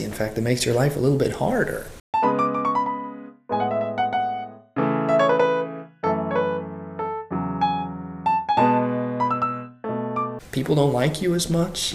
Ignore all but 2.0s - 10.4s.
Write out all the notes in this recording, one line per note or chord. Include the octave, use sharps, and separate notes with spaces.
A5
C#3 G#3 B3 B5
D6
D6
C#6
B5
B5
A2 G#3 B3 G#5
F#5
E5
E5
F#5
F#5
C#3 E3 A3
E5
C#5
B4
B4
F#2 E3 A3 A4
C#5
B4
A4
E2 C#3 F#3
G#5
A5
G#5
B2 G#3 B3 A5
B5
E6
E6
B2 A3
D6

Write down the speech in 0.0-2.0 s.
In fact, it makes your life a little bit harder.